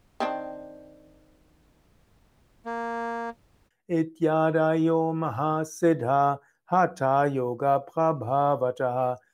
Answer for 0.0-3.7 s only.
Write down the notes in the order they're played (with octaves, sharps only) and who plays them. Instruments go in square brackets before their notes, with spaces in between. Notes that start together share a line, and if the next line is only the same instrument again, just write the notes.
[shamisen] D#3 C4 D4
[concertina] A#3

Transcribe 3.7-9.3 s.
Ityadayo Mahasiddha Hatha Yoga Prabhavataha